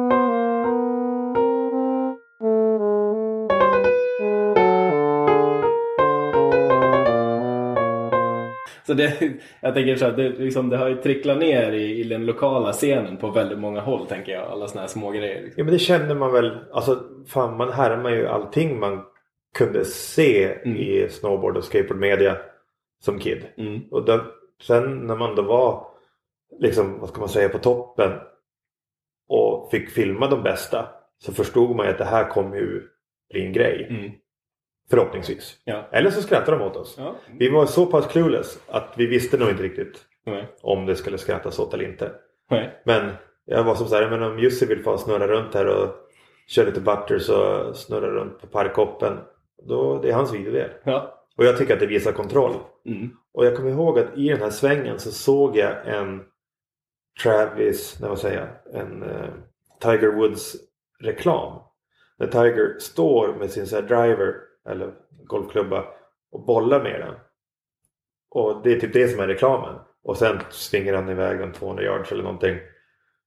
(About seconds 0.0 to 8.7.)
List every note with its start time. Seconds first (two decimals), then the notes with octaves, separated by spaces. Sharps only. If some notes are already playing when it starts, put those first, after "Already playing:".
Already playing: B3
0.11 C5
0.29 A#3
0.64 B3 A#4
1.35 C4 A#4
1.71 C4
2.43 A3
2.78 G#3
3.13 A3
3.49 G3 C#5
3.60 C5
3.73 B4
3.84 B4
4.20 G#3
4.56 F#3 A4
4.91 D3
5.27 G#4
5.62 A#4
5.98 D3 C5
6.33 C#3 A#4
6.52 B4
6.69 C3 C5
6.82 C5
6.93 C#5
7.05 A#2 D5
7.41 B2
7.76 A#2 C#5
8.11 A#2 C5